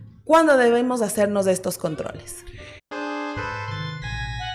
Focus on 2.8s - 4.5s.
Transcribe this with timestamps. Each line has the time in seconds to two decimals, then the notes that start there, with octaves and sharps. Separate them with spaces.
2.91 D4 G#4 C5
3.36 G#2 A4 B4 C5 F#6
3.68 C3 D#3 C6 A6
4.02 A1 B2 G#5 G#6 A#6 B6
4.39 F#5